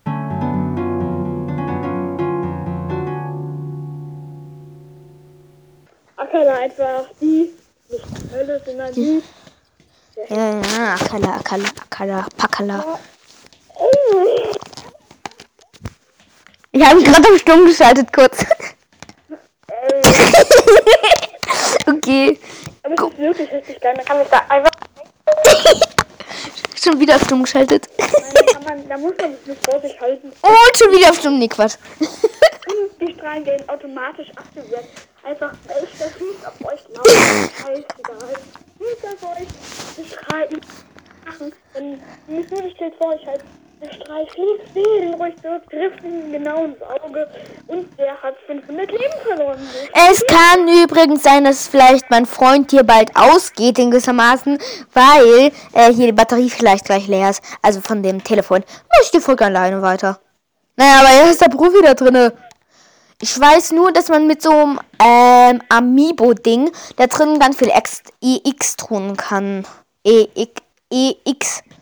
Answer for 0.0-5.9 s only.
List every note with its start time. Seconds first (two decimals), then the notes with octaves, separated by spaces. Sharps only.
0.06 D3 A3 C#4
0.30 F#2
0.41 B3 D4
0.54 F#2
0.77 D3 C#4 F4
1.00 F2
1.25 F2
1.48 D3 D4
1.58 C#4
1.67 F#2 B3 D4
1.83 C#4 F4
1.95 F#2
2.18 D3 C#4 F4
2.43 F2
2.66 F2
2.88 D3 D4 F#4
3.07 C#4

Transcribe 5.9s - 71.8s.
Akala einfach die, nicht die Hölle, sondern die. Ja, ja, Akala, Akala, Akala, Pakala. Ich habe mich gerade auf Stumm geschaltet, kurz. Okay. aber es ist wirklich richtig geil. Man kann mich da einfach. Schon wieder auf Stumm geschaltet. Nein, kann man, da muss man sich nicht vor sich halten. Und schon wieder auf Stumm. Nee, Quatsch. Die Strahlen werden automatisch aktiviert. Einfach, ich das nicht auf euch laufen. Scheißegal. Nicht auf euch. Die Strahlen machen. Nicht nur nicht steht vor euch halt. Der Strahl fliegt den ruhig zurück, trifft ihn genau ins Auge und der hat 500 Leben verloren. Es kann übrigens sein, dass vielleicht mein Freund hier bald ausgeht, in gewissermaßen, weil äh, hier die Batterie vielleicht gleich leer ist. Also von dem Telefon. Mach ich die Folge alleine weiter. Naja, aber jetzt ist der Profi da drinne. Ich weiß nur, dass man mit so einem ähm, Amiibo-Ding da drin ganz viel X, EX tun kann. EX, EX